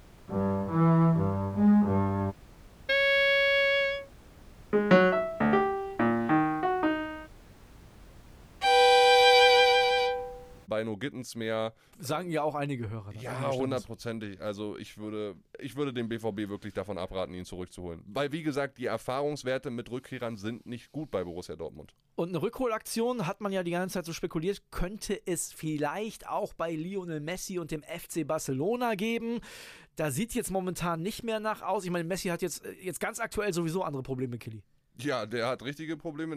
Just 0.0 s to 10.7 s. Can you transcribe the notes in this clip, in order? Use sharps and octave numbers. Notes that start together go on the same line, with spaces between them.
G2
E3
G2
G#3
G2
C#5
G#3
F#3
E5
D2
G4
A#2
D#3
F#4
D#4
B4 G5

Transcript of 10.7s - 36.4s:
Beino Gittens mehr. Sagen ja auch einige Hörer. Ja, hundertprozentig. Also ich würde, ich würde dem BVB wirklich davon abraten, ihn zurückzuholen. Weil, wie gesagt, die Erfahrungswerte mit Rückkehrern sind nicht gut bei Borussia Dortmund. Und eine Rückholaktion hat man ja die ganze Zeit so spekuliert, könnte es vielleicht auch bei Lionel Messi und dem FC Barcelona geben. Da sieht jetzt momentan nicht mehr nach aus. Ich meine, Messi hat jetzt, jetzt ganz aktuell sowieso andere Probleme, Killy. Ja, der hat richtige Probleme.